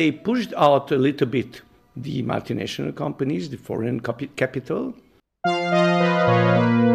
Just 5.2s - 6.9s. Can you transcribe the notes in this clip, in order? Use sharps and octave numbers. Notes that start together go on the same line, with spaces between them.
F3 F5
F5
F3 D#5
D#5
F3 B4
A#2 C#5
A#3 B4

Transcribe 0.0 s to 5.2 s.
they pushed out a little bit the multinational companies, the foreign capital.